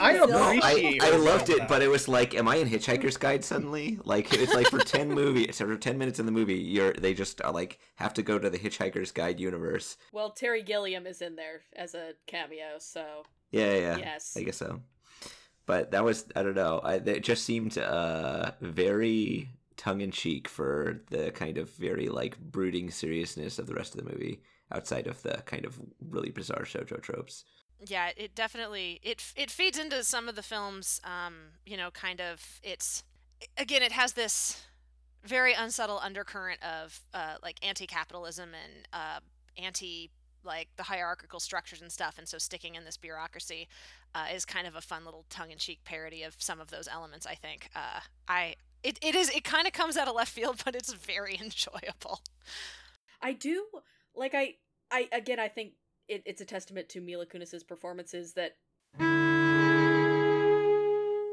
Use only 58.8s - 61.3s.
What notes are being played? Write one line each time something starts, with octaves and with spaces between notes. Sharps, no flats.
D3 E4
G#4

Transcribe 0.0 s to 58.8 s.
I No, No, appreciate. I, I loved it, but it was like, am I in Hitchhiker's Guide suddenly? Like it's like for ten movies, or ten minutes in the movie, you're they just are like have to go to the Hitchhiker's Guide universe. Well, Terry Gilliam is in there as a cameo, so Yeah, yeah, yeah. Yes. I guess so. But that was I don't know. I, it just seemed uh, very tongue in cheek for the kind of very like brooding seriousness of the rest of the movie, outside of the kind of really bizarre shoujo tropes. Yeah it definitely it it feeds into some of the film's um you know kind of it's again it has this very unsubtle undercurrent of uh like anti-capitalism and uh anti like the hierarchical structures and stuff and so sticking in this bureaucracy uh, is kind of a fun little tongue-in-cheek parody of some of those elements i think. Uh i it, it is it kind of comes out of left field but it's very enjoyable. I do like I I again I think it, it's a testament to Mila Kunis's performances that